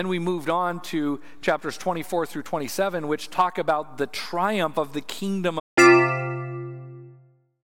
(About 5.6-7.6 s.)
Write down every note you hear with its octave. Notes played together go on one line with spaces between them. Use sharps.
C3 F4 D6 B6 E7